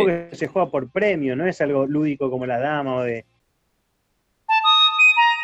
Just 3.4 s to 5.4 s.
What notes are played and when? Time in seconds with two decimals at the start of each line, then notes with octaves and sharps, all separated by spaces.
4.49 A5
4.64 D#6
4.99 D#7
5.17 A#5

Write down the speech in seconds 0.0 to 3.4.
juego que se juega por premio, no es algo lúdico como la dama o de